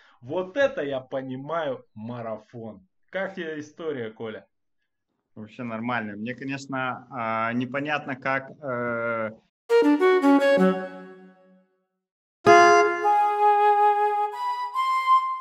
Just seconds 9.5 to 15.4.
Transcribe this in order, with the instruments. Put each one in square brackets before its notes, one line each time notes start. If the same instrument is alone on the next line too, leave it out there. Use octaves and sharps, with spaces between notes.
[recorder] A#4
D4
F#4
C#4
C#5
F#3
[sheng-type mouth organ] F4 [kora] G#4
[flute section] G#4
B5
C6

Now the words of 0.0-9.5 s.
Вот это я понимаю марафон. Как тебе история, Коля? Вообще нормально. Мне, конечно, а, непонятно, как э,